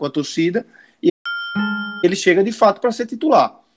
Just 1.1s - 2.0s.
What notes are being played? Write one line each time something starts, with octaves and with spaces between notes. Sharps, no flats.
F6
G#3 A4